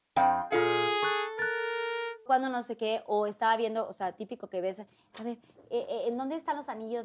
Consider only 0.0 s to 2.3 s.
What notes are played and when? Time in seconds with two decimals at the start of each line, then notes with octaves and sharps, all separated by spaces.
0.16 F2 C4 F5 G5
0.52 A#2 F4 G#4 A4 F5 C#7
1.03 A4 C#6 F#6
1.39 A#4 F#6 A6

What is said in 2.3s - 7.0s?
¿Cuándo no sé qué? O estaba viendo, o sea, típico que ves, a ver, eh, eh, ¿en dónde están los anillos?